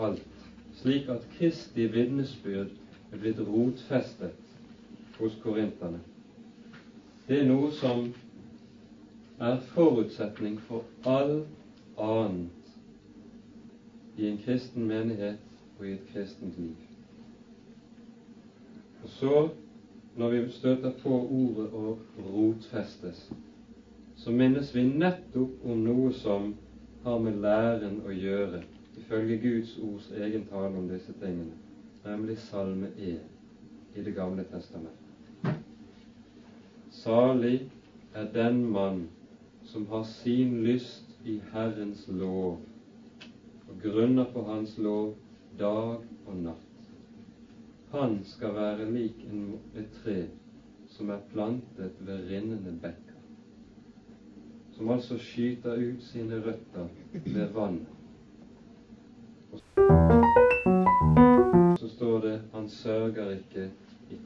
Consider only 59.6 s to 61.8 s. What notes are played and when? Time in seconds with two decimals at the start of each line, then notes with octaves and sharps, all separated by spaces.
59.77 G4
59.89 E2
60.10 A#3
60.23 A#5
60.36 B4
60.51 E7
60.66 F#3
60.86 B5
61.01 D#2
61.17 B3
61.37 F#4
61.53 F3